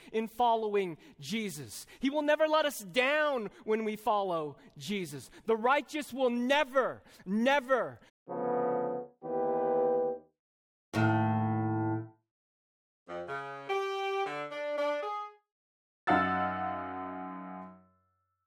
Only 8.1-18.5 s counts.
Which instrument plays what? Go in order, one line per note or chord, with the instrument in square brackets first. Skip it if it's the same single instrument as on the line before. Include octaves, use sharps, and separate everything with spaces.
[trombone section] D2 C#3 F3 B3
D#2 E3 B3 G4 B4
[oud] D#2 A2
[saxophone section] F2
C#3
G4
D3
D4
D4
G#4
[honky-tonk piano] F#2 D#4 F5 F#5 E6 A6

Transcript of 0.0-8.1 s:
in following Jesus. He will never let us down when we follow Jesus. The righteous will never, never,